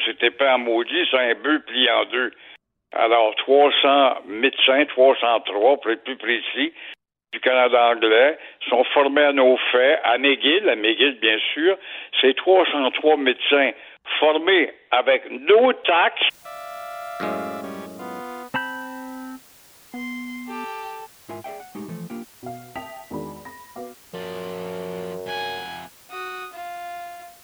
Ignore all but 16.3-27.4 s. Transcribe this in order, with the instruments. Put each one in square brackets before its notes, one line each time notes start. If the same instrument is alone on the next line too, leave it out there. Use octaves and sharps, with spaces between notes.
[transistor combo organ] D5 E5 [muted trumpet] F5
[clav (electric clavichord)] F#2 A2 G#3
[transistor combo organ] G3 C#4
[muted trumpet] B3 [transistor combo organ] F4
[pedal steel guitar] C4 A5 B5 G6
[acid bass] B3 [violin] C6
[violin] G4 [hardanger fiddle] A4
[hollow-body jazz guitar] G#2 E4 F4 A#4 E5 G#5
G#4 D5 E5 G5
F#5
G#3 A3 D#4 G4
E3 F3 A3
A#3 D4 F4 G4
[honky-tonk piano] B2 F5
E5 G5 A5 D#6 B6 F7
E2 D#3 G#3 D4 F#4 B5
B5 A#6
B3 F#4 F5 D6
[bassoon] F#2 [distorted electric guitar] F3 D5
[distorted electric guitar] F2 F#5 [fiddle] G#5
[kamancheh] F#4 D#6
F4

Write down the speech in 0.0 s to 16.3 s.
C'est épais en maudit, c'est un bœuf plié en deux. Alors, 300 médecins, 303 pour être plus précis, du Canada anglais, sont formés à nos faits, à McGill, à McGill, bien sûr. Ces 303 médecins formés avec nos taxes.